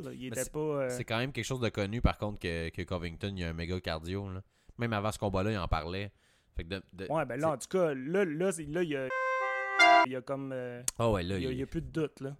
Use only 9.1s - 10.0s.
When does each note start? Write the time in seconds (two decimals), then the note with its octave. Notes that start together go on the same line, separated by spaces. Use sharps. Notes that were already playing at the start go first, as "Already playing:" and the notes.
Already playing: C5
9.41 G4
9.79 E4 F5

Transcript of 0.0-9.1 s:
là. Il était pas... euh, C'est quand même quelque chose de connu, par contre, que, que Covington, il a un méga cardio. Là. Même avant ce combat-là, il en parlait. Fait que de, de- Ouais, ben là, en tout cas, là, là, il y a,